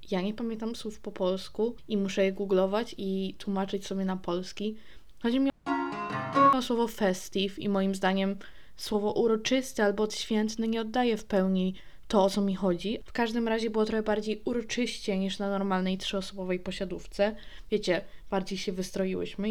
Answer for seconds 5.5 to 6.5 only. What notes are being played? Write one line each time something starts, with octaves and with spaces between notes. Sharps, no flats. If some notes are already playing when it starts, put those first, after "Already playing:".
C#4 F4 A#5
G#3
G#2 C3
E2 B2 C#4 C#5